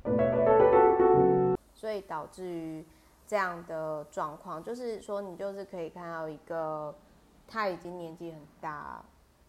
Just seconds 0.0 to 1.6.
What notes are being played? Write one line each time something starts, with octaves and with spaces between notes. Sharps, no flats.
B2 A3 B4 D5
C#5 E5
B4 D5
A4 C#5
G4 B4
F#4 A4
G4
F#4 A4
C#3 F#3 B3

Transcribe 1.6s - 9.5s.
所以导致于这样的状况。就是说，你就是可以看到一个他已经年纪很大，